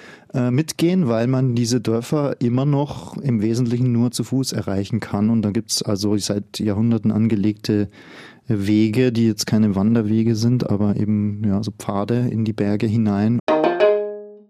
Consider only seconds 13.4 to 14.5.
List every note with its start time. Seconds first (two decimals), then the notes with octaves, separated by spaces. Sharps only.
13.48 D#3
13.64 F3
13.80 G#3